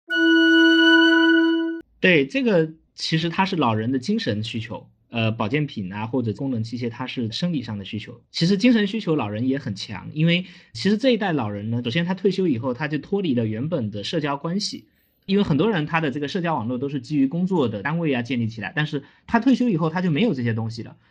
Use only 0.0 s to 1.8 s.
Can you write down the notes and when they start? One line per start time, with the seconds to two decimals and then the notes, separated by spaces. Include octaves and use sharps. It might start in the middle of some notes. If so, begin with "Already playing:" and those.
0.10 E4 F#6